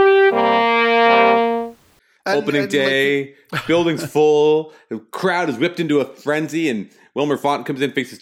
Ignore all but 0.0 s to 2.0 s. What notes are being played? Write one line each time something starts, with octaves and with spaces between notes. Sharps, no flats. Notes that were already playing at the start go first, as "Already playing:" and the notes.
Already playing: G4
C3 G3 A#3
C3 G3